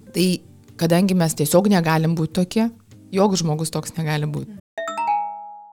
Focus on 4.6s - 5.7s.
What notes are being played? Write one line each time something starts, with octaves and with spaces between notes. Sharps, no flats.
E5
E6
A#5
G#5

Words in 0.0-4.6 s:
Tai kadangi mes tiesiog negalim būti tokie, joks žmogus toks negali būti.